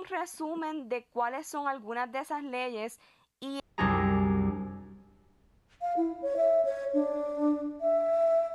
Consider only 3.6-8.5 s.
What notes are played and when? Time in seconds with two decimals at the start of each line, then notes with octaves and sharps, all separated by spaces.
3.78 C2 F#2 D4 G4 G#4 A#5
5.81 F5
5.97 E4
6.22 C#5
6.37 E5
6.65 C#5
6.94 D4
7.81 E5